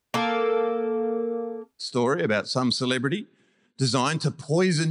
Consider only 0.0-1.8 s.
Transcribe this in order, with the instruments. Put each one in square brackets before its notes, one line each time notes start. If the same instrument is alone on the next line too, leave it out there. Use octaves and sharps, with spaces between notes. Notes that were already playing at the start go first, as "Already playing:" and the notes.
[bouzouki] A#3 A4